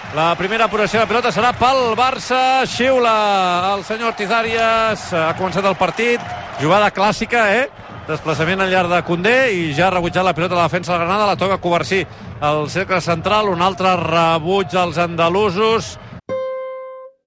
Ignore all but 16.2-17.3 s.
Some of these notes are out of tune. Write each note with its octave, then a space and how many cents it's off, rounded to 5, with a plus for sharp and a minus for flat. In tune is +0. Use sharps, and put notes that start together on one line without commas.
C5 -5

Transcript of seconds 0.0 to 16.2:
La primera apuració de pilota serà pel Barça. Xiula el senyor Tizàries. Ha començat el partit. Jugada clàssica, eh? Desplaçament al llarg de Condé i ja ha rebutjat la pilota de la defensa de la Granada. La toca Covarsí al cercle central. Un altre rebuig dels andalusos